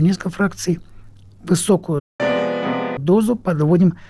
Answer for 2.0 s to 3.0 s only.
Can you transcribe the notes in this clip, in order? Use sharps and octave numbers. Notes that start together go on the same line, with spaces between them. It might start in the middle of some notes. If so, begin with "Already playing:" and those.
C3 F3 G#3 B3 D5
C3 F3 G#3 B3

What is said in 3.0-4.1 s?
дозу подводим